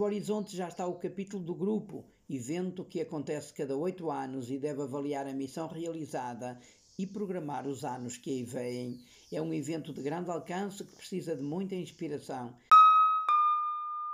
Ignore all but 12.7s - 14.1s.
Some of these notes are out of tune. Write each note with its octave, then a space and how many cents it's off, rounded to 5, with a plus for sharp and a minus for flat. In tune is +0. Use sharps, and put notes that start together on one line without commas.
D#6 +35
D#6 -45